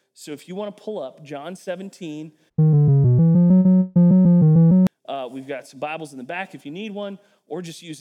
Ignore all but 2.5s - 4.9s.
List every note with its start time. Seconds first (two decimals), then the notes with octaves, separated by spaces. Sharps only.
2.58 D#3
2.73 D3
2.88 C#3
3.04 B2
3.18 E3
3.35 F3
3.50 F#3
3.65 F#3
3.96 F3
4.11 F#3
4.25 F3
4.41 D#3
4.55 E3
4.71 F#3